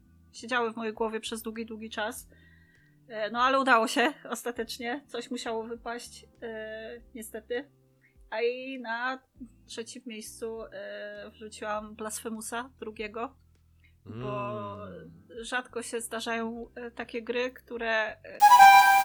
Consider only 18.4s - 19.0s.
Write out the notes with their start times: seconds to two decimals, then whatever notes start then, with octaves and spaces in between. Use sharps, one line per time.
18.42 G#5
18.50 B5
18.58 G5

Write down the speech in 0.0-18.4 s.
siedziały w mojej głowie przez długi, długi czas. E, No ale udało się ostatecznie. Coś musiało wypaść, e, niestety. A i na trzecim miejscu wrzuciłam Blasfemusa drugiego bo rzadko się zdarzają e, takie gry, które e,